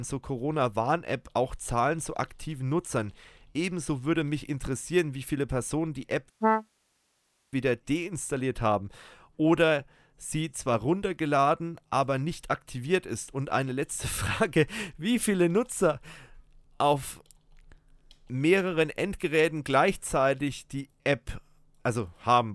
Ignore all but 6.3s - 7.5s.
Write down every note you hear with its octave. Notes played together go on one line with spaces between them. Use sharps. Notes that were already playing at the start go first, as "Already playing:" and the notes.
A3